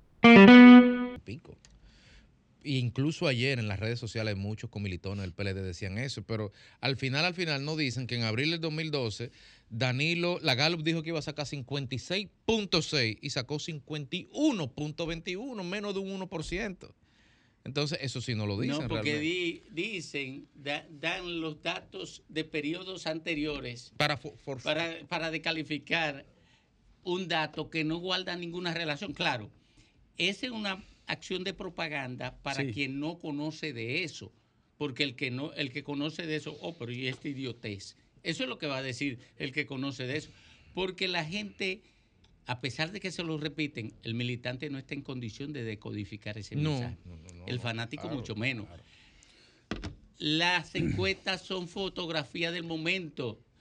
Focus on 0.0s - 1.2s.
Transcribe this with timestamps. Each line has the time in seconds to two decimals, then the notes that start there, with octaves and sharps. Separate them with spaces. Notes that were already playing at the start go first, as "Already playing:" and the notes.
0.24 A#3
0.36 G3
0.48 B3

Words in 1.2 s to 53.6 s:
y pico incluso ayer en las redes sociales muchos comilitones del PLD decían eso, pero al final, al final no dicen que en abril del 2012 Danilo, la Gallup dijo que iba a sacar 56.6 y sacó 51.21, menos de un 1%. Entonces, eso sí no lo dicen. No, porque dicen, dan los datos de periodos anteriores para, para, para decalificar un dato que no guarda ninguna relación. Claro, esa es una acción de propaganda para quien no conoce de eso, porque el que no, el que conoce de eso, oh, pero y esta idiotez. Eso es lo que va a decir el que conoce de eso, porque la gente, a pesar de que se lo repiten, el militante no está en condición de decodificar ese mensaje. el fanático mucho menos. Las encuestas son fotografía del momento.